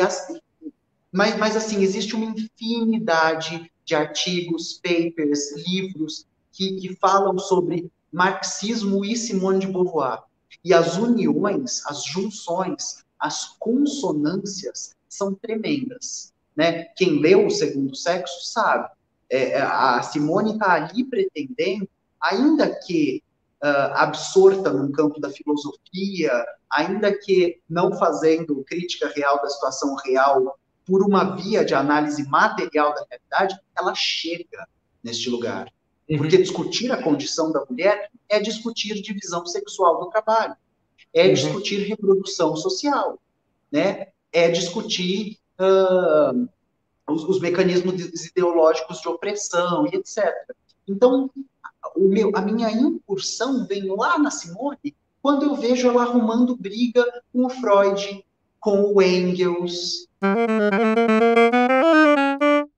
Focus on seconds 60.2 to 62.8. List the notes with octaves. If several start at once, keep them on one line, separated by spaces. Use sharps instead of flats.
G3
A#3
A3
G#3
G3
A#3
A3
A#3
A3
A#3
A#3
B3
C4
E4
D#4
D4
C#4
D4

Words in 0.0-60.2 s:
e, mas, mas, assim, existe uma infinidade de artigos, papers, livros que, que falam sobre marxismo e Simone de Beauvoir. E as uniões, as junções, as consonâncias são tremendas. Né? Quem leu o Segundo Sexo sabe. É, é a Simone está ali pretendendo, ainda que uh, absorta no campo da filosofia, ainda que não fazendo crítica real da situação real por uma via de análise material da realidade, ela chega neste lugar. Uhum. Porque discutir a condição da mulher é discutir divisão sexual do trabalho, é uhum. discutir reprodução social, né? é discutir uh, os, os, mecanismos ideológicos de opressão e etc. Então, meu, a minha incursão vem lá na Simone quando eu vejo ela arrumando briga com o Freud, com o Engels,